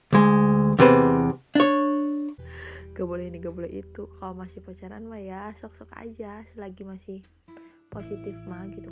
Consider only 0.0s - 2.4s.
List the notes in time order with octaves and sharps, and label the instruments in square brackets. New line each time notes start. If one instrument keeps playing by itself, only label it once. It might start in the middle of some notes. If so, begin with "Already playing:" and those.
[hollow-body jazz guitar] D2 G#3
E2 C3 B4 C5
D4 C#5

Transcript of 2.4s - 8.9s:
Gak boleh ini gak boleh itu. Kalau masih pacaran mah ya sok-sok aja. Selagi masih positif mah gitu.